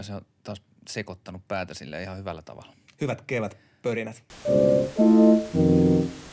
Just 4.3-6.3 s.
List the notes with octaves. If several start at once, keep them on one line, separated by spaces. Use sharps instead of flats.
G1 C#2 B2 G#3 C5 D5
A3 E4 F4 A4 D#5
F2 B2 D#3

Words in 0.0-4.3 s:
Ja se on taas sekoittanut päätä sille ihan hyvällä tavalla. Hyvät kevät pörinät.